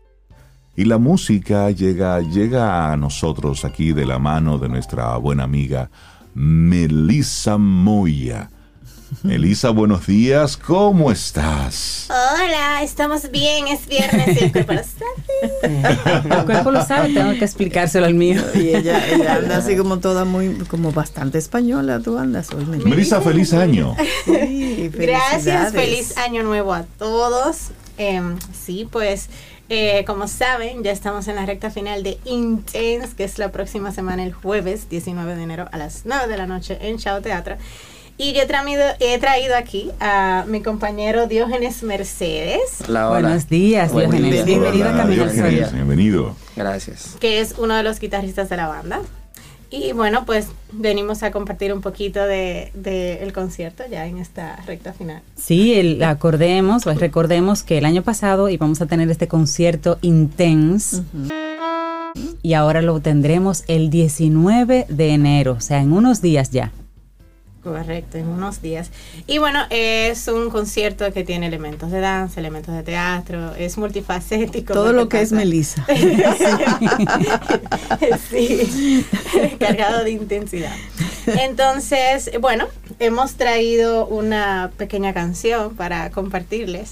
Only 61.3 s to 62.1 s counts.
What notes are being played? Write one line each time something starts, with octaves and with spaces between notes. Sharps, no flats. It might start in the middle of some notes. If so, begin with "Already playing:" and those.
Already playing: D#4
E4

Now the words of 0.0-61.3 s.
Y la música llega, llega a nosotros aquí de la mano de nuestra buena amiga Melissa Moya Elisa, buenos días, ¿cómo estás? Hola, estamos bien, es viernes y el cuerpo lo sabe. El cuerpo lo sabe, tengo que explicárselo al mío. Y ella, anda así como toda muy, como bastante española, tú andas hoy. Melissa, feliz año. Sí, Gracias, feliz año nuevo a todos. Em, sí, pues eh, como saben, ya estamos en la recta final de Intense, que es la próxima semana, el jueves 19 de enero a las 9 de la noche en Chao Teatro. Y yo he traído, he traído aquí a mi compañero Diógenes Mercedes. Hola, Buenos días, Diógenes. Bienvenido a Camino Bienvenido. Gracias. Que es uno de los guitarristas de la banda. Y bueno, pues venimos a compartir un poquito de, el concierto ya en esta recta final. Sí, el, acordemos, pues recordemos que el año pasado íbamos a tener este concierto intense